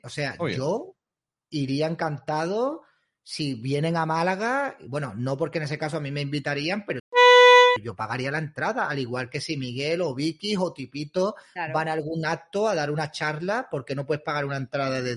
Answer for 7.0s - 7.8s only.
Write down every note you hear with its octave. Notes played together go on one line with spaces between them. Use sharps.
B4